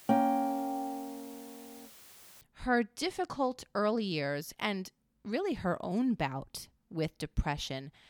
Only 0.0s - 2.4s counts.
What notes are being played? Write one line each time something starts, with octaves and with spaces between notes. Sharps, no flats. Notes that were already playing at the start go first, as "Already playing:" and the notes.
A#3 C#4 G5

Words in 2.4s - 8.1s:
Her difficult early years and really her own bout with depression